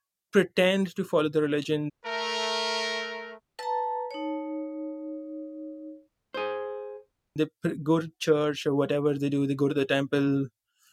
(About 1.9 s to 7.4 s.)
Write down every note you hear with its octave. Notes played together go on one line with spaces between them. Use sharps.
A3 A#4
B4 A5 A#5
D#4 C#5
G#4 C5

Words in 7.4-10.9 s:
They go to church or whatever they do. They go to the temple